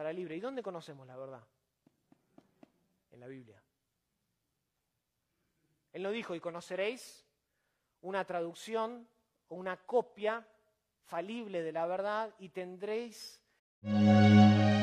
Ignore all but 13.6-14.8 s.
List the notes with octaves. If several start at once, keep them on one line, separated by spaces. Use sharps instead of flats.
G#2 C#5 F#5
D#5 G5